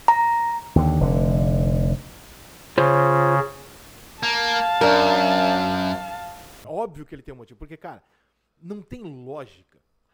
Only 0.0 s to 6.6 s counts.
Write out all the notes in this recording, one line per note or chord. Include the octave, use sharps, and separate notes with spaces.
A#5
D#2 D3
F1 D3
C#3 F4 C5 C#5
A#3 F5 A5
F#2 D4 A#4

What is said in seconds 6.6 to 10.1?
É óbvio que ele tem um motivo, porque, cara, não tem lógica